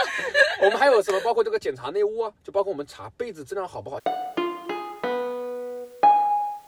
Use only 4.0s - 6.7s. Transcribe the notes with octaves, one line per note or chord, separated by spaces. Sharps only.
F#5
F4
G#4
B3
G#5